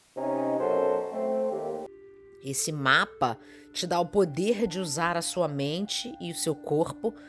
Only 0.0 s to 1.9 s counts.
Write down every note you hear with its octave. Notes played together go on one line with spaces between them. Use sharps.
C3 C#4 D#4
F#2 B2 F#3 A4 C5
A3 C4
D#2 G4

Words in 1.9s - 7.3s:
Esse mapa te dá o poder de usar a sua mente e o seu corpo